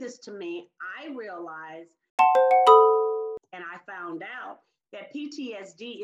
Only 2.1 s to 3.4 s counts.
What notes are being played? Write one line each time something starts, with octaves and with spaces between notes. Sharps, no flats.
F#5 A5 C6
C5
F#5
A4 B5 D#6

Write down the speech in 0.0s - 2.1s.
this to me, I realized